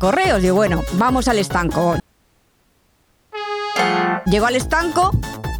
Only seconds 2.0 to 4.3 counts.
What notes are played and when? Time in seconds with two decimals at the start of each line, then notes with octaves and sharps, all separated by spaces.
3.34 G#4
3.76 F3 G3 A3 F4 F#5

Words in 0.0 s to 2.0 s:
correos. Digo, bueno, vamos al estanco.